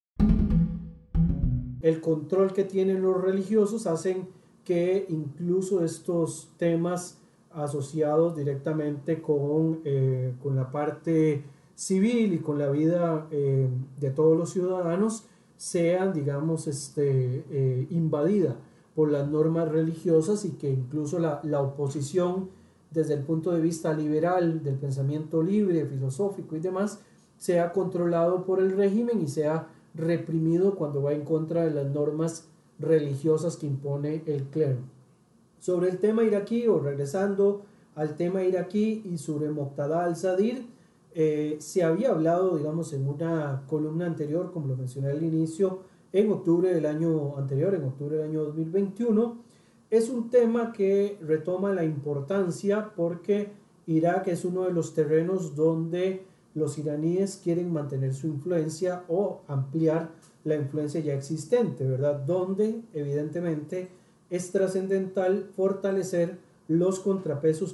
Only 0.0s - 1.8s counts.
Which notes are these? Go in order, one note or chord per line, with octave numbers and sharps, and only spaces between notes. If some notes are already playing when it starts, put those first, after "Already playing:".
G#3
A3
G#3
E3
E3
C#3
B2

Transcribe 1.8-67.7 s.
el control que tienen los religiosos hacen que incluso estos temas asociados directamente con, eh, con la parte civil y con la vida eh, de todos los ciudadanos sean, digamos, este, invadida por las normas religiosas y que incluso la, la, oposición desde el punto de vista liberal del pensamiento libre, filosófico y demás, sea controlado por el régimen y sea reprimido cuando va en contra de las normas religiosas que impone el clero. Sobre el tema iraquí, o regresando al tema iraquí y sobre Moqtada al-Sadir, eh, se había hablado, digamos, en una columna anterior, como lo mencioné al inicio, en octubre del año anterior, en octubre del año 2021. Es un tema que retoma la importancia porque Irak es uno de los terrenos donde los iraníes quieren mantener su influencia o ampliar la influencia ya existente, ¿verdad? Donde evidentemente es trascendental fortalecer los contrapesos